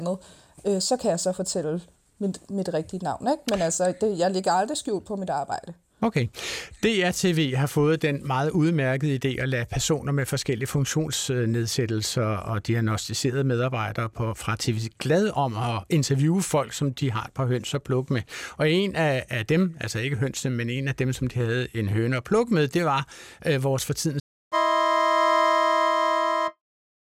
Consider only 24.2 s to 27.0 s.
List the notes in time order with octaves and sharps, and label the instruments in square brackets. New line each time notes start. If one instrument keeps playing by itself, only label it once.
[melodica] E4 D#5 C6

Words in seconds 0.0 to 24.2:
andet, øh, så kan jeg så fortælle mit, mit rigtige navn. Ikke? Men altså, det, jeg ligger aldrig skjult på mit arbejde. Okay. DRTV har fået den meget udmærkede idé at lade personer med forskellige funktionsnedsættelser og diagnostiserede medarbejdere på, fra TV glad om at interviewe folk, som de har et par høns at plukke med. Og en af, af dem, altså ikke hønsene, men en af dem, som de havde en høne at plukke med, det var øh, vores for tiden